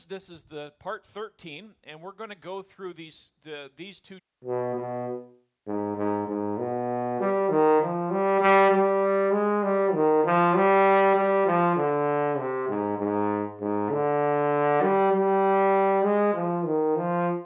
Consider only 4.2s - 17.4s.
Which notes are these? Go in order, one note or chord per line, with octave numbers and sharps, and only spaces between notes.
B2
B2
G#2
G#2
G#2
B2
G3
D#3
F3
G3
G3
G3
G#3
G3
D#3
F3
G3
G3
F3
D3
C3
G#2
G#2
G#2
D3
G3
G3
G#3
F3
D#3
F3